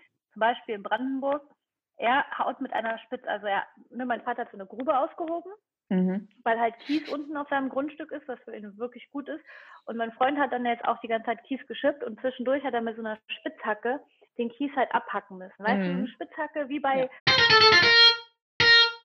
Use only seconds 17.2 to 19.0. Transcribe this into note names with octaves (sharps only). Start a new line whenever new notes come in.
C5
A#4
A4
A4
F4
A#4
A#4